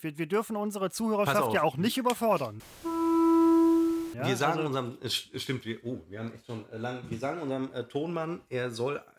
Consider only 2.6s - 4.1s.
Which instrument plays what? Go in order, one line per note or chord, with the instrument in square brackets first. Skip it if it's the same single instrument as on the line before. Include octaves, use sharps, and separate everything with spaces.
[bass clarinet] E4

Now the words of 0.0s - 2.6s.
Wir, wir dürfen unsere Zuhörerschaft ja auch nicht überfordern.